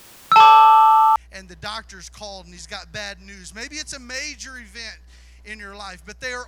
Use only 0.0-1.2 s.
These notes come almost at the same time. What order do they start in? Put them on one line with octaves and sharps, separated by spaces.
E6 A5 D6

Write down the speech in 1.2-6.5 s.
and the doctor's called and he's got bad news. Maybe it's a major event in your life, but they are